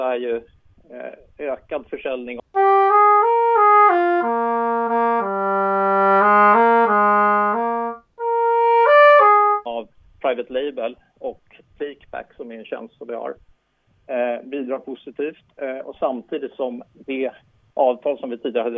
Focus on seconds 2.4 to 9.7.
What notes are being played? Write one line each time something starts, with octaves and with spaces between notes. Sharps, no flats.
G4
G#4
A#4
G#4
F4
A#3
A#3
G3
G#3
A#3
G#3
A#3
A#4
D5
G#4